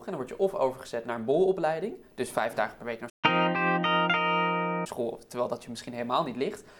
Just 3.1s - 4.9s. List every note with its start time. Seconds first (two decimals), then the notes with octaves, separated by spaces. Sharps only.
3.25 F3 C4 D#4 A#4 D#5
3.55 G4 C5
3.84 A#4 D#5
4.10 F5
4.14 A#4 D#5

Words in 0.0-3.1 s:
En dan word je of overgezet naar een bolopleiding, dus vijf dagen per week naar